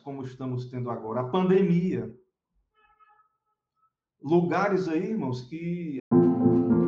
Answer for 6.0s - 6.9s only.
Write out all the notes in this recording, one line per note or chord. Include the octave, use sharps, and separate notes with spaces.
A#2 F3 A3 C4
A#2 F3 A3 C4
F3 A#3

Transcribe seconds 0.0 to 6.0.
como estamos tendo agora. A pandemia. Lugares aí, irmãos, que